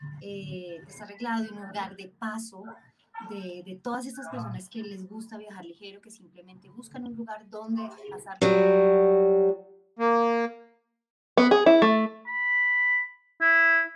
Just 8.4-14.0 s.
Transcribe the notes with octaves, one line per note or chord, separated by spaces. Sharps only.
F#3 G3 F#4
A#3
B3
G#4
E4
A3
B5
E4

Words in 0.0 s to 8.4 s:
eh, desarreglado, de un lugar de paso, de, todas estas personas que les gusta viajar ligero, que simplemente buscan un lugar donde pasar